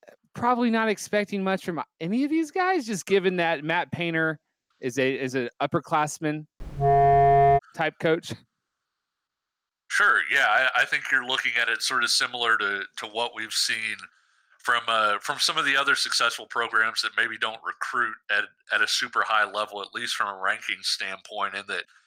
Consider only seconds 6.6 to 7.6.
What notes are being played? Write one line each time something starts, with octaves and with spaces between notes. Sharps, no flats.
C#3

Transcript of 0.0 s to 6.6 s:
probably not expecting much from any of these guys, just given that Matt Painter is a is an upperclassman